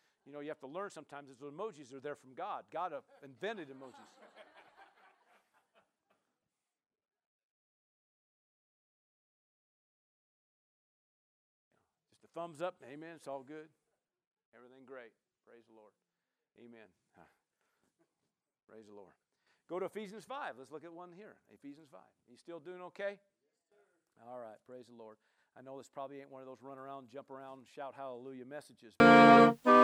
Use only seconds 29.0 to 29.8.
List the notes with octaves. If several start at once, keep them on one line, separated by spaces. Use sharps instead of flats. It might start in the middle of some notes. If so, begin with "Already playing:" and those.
Already playing: D3 F3 A#3
B3 D#4 G4